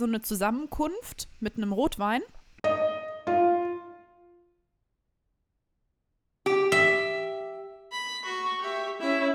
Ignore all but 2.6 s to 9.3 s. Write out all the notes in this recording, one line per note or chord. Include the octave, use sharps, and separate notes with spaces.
D#5
F4
G4
E5
B5
F#4 C#6
G4 E5
C#4 E4 E5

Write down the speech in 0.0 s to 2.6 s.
eine Zusammenkunft mit einem Rotwein?